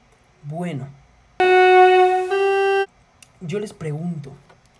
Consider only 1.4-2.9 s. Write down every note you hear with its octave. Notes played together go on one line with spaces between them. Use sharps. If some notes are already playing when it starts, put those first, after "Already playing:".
Already playing: F#4
G4